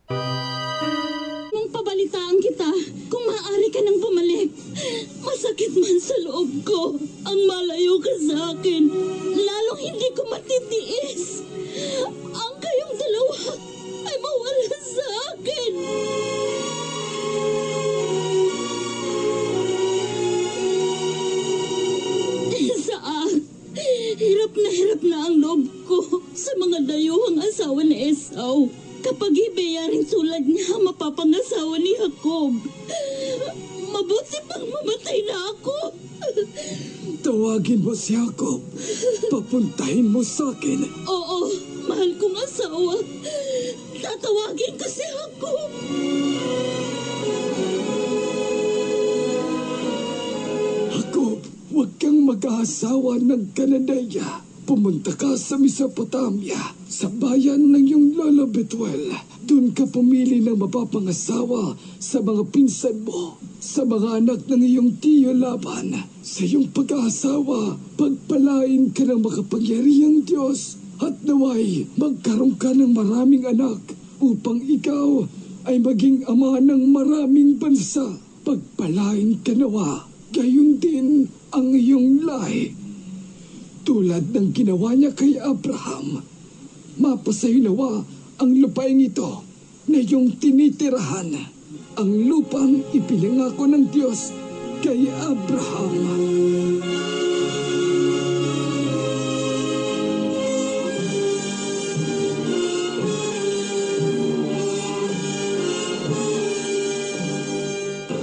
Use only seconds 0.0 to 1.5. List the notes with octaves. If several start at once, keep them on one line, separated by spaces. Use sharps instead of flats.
C3 G4 B4 D#5 B5 G6
D4 D#4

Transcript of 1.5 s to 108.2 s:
mong pabalitaan kita kung maaari ka nang bumalik. Masakit man sa loob ko ang malayo ka sa akin. Lalong hindi ko matitiis. Ang kayong dalawa ay mawala sa akin. Isaac, hirap na hirap na ang loob ko sa mga dayuhang asawa ni Esau. Kapag ibayaring tulad niya ang mapapangasawa ni Jacob. Mabuti pang mamatay na ako. Tawagin mo si Jacob. Papuntahin mo sa akin. Oo, mahal kong asawa. Tatawagin ko si Jacob. Jacob, huwag kang mag-aasawa ng Kanadaya. Pumunta ka sa Mesopotamia, sa bayan ng iyong lolo Betuel. Doon ka pumili ng mapapangasawa sa mga pinsan mo, sa mga anak ng iyong tiyo laban. Sa iyong pag-aasawa, pagpalain ka ng makapangyarihang Diyos at naway magkaroon ka ng maraming anak upang ikaw ay maging ama ng maraming bansa. Pagpalain ka nawa, gayon din ang iyong lahi. Tulad ng ginawa niya kay Abraham, mapasayo nawa ang lupain ito na iyong tinitirahan. Ang lupang ipinangako ng Diyos kay Abraham.